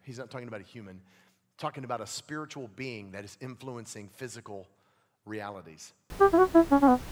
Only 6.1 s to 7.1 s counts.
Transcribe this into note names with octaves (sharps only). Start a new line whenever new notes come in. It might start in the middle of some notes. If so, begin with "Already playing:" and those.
G4
E4
F#4
E4
C#4
C#4
B3